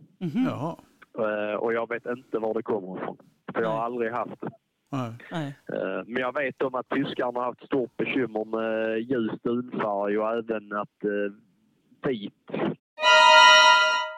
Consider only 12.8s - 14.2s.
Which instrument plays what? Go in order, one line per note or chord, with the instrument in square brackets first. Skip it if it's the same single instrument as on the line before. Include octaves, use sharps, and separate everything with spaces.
[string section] D#5 A#5 B5 F6